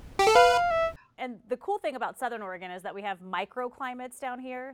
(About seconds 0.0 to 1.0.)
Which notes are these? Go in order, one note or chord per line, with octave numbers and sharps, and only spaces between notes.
G4
A4
B4 F5
F5
E5